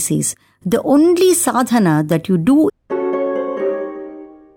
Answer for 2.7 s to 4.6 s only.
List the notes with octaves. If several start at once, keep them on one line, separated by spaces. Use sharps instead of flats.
C#4 F#4 A4 C#5
C#5
C5
D#4 G4 A#4 C#5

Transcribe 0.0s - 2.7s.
says, the only sadhana that you do